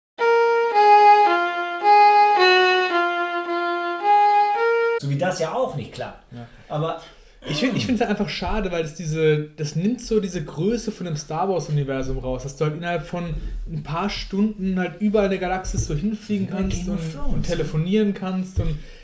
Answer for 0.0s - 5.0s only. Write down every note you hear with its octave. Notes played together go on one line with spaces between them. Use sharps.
A#4
G#4
F4
G#4
F#4
F4
F4
G#4
A#4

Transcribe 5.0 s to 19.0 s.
So wie das ja auch nicht klappt. Ja. Aber Ich finde es halt einfach schade, weil es diese, das nimmt so diese Größe von dem Star Wars-Universum raus, dass du halt innerhalb von ein paar Stunden halt überall in der Galaxis so hinfliegen kannst und, und telefonieren kannst und